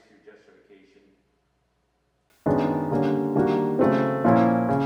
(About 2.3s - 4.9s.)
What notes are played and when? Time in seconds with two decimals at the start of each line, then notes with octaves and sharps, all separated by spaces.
2.46 F#2 D#3 G#3 B3 D4
2.91 D3 G3 A#3 C#4
3.35 D#3 G3 A#3 D4 F#4
3.79 C#3 F#3 A3 C4
4.24 A#2 F3 A#3 C#4 E4
4.69 C#3